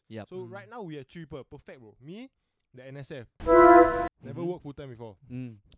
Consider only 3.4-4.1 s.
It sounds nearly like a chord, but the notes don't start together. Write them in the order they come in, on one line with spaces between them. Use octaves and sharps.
E4 B4 F4